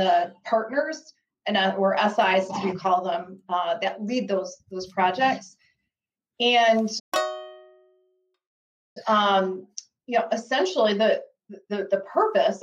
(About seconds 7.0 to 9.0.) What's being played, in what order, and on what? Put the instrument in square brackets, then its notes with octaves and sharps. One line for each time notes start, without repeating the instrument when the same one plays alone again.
[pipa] F#4 D#5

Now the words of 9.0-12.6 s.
um, you know, essentially the, the the purpose